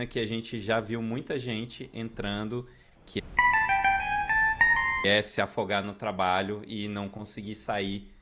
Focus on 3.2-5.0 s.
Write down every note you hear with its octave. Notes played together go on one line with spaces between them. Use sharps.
B5
A5
G5
G5
G#5
A5
A#5
C6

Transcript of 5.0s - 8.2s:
é se afogar no trabalho e não conseguir sair,